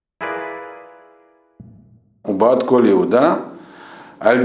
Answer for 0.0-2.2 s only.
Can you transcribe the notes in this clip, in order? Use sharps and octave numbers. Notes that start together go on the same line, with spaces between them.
E4 F4 G#4 A#4 B4 D5